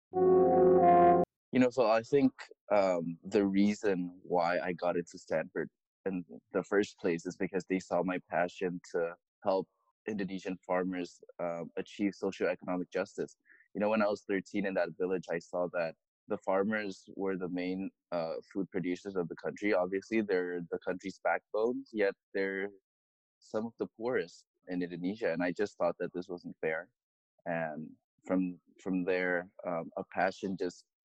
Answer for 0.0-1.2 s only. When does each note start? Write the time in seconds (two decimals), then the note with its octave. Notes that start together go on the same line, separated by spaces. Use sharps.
0.15 F#2 F3 G#3 C4 F#4
0.47 F#4
0.79 F4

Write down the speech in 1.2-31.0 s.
You know, so I think um, the reason why I got into Stanford in the first place is because they saw my passion to help Indonesian farmers um, achieve socioeconomic justice. You know, when I was 13 in that village, I saw that the farmers were the main uh, food producers of the country. Obviously, they're the country's backbone, yet they're some of the poorest in Indonesia. And I just thought that this wasn't fair. And from from there, um, a passion just